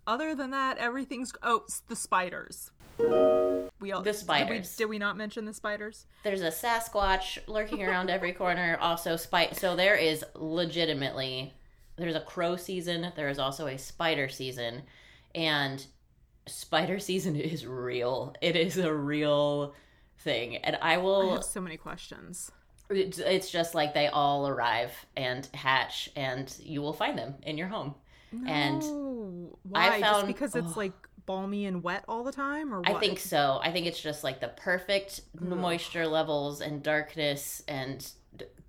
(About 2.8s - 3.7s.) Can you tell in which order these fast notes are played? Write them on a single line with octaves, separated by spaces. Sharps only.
A#4 D#4 F#4 D#5 C#4